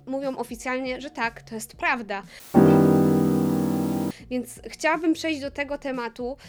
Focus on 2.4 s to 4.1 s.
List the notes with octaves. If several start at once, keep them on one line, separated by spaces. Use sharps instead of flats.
F#2 D#3 G3 B3 E4